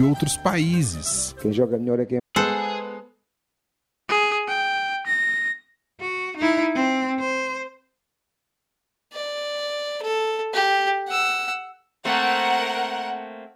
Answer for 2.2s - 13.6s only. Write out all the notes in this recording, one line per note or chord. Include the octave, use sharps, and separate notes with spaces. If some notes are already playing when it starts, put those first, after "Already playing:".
G#3 B3 G#4 A4 C5 F#5
G#4
G5
A#6
F#4
D#4 E4
C4
C5
D5
A4
G4
F#5 E6
A3 A#3 C4 A#4 F#5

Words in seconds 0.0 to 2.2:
outros países. Quem joga melhor é quem